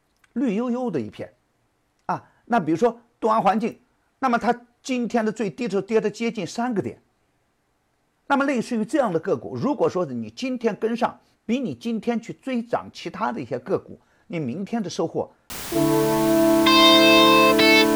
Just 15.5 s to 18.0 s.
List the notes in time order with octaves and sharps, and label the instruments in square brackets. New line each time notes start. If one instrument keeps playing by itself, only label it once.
[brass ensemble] D3 A3 E4
[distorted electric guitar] C5
A4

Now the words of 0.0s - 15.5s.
绿油油的一片，啊，那比如说东安环境，那么它今天的最低的时候跌的接近三个点，那么类似于这样的个股，如果说是你今天跟上，比你今天去追涨其他的一些个股，你明天的收获